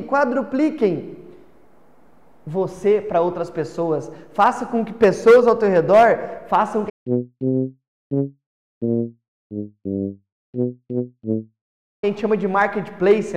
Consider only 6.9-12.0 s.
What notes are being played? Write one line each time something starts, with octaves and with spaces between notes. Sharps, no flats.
B2
C3
C#3
A#2
G#2
G2
B2
B2
A2